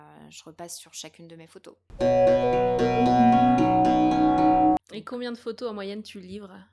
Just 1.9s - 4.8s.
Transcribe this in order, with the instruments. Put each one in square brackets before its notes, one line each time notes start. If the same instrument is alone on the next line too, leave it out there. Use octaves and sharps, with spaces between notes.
[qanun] B2 [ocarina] C#5
[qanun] B2
[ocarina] C#5
B4
[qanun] F#3
[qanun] B2 [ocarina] A#4
[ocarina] B3
[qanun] B2
[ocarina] A#3
[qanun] C#4
[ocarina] B3
[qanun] F#3 [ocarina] D#4
[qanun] B2
C#4
F#3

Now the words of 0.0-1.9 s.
je repasse sur chacune de mes photos.